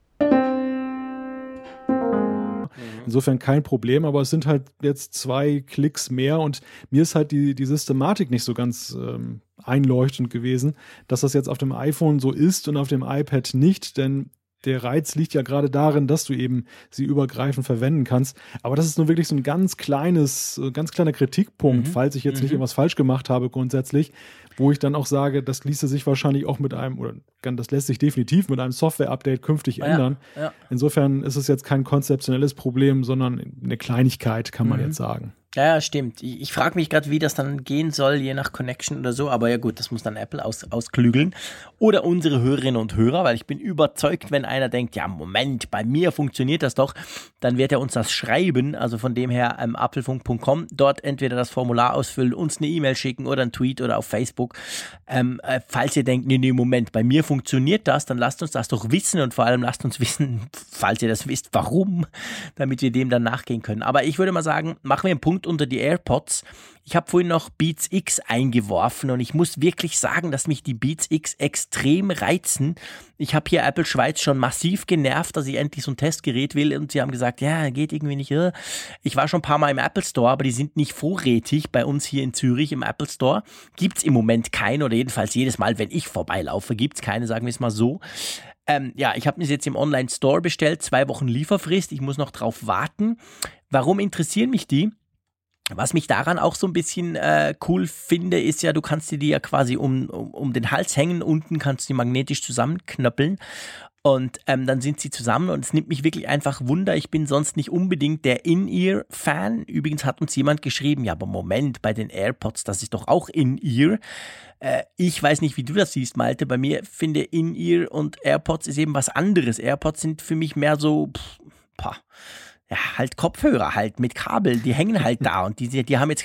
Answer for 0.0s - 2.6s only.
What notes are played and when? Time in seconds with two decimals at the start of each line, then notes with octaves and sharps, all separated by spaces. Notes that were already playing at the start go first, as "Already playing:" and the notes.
0.21 D4
0.31 C4
1.89 C4
2.01 A#3
2.13 G#3